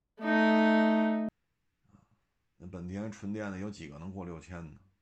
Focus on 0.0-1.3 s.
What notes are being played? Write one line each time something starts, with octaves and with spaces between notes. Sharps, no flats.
A3 D#4